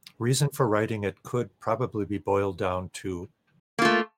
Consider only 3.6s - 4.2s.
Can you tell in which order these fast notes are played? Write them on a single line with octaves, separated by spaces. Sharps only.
A#3 F4 A3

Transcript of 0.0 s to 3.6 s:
reason for writing it could probably be boiled down to